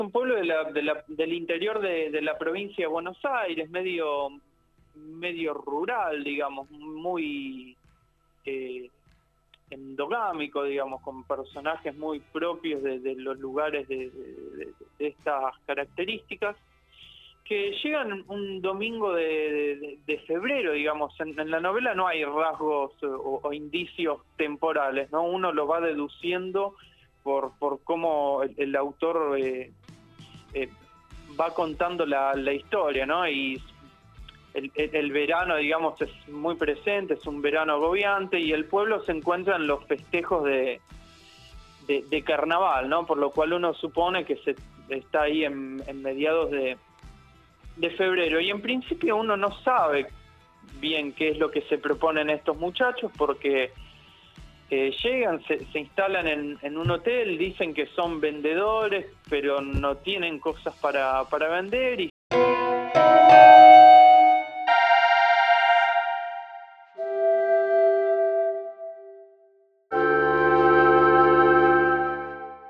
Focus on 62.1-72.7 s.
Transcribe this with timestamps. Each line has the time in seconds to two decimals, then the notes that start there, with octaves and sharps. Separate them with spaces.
62.31 B3 F4
62.95 D#4 E4 F#5
63.29 D#4 A5
64.67 F5 G5 A#5
66.98 G4 E5
69.91 D2 F4 A4 G5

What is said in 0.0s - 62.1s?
un pueblo del interior de, la provincia de Buenos Aires, medio, medio rural, digamos, muy eh, endogámico, digamos, con personajes muy propios de, los lugares de, estas características, que llegan un domingo de, febrero, digamos, en, la novela no hay rasgos o, o indicios temporales, ¿no? Uno lo va deduciendo por, cómo el, autor eh, eh, va contando la, historia, ¿no? Y el, verano, digamos, es muy presente, es un verano agobiante y el pueblo se encuentra en los festejos de, de, carnaval, ¿no? Por lo cual uno supone que se está ahí en, mediados de, de febrero. Y en principio uno no sabe bien qué es lo que se proponen estos muchachos porque llegan, se, instalan en, un hotel, dicen que son vendedores, pero no tienen cosas para, para vender y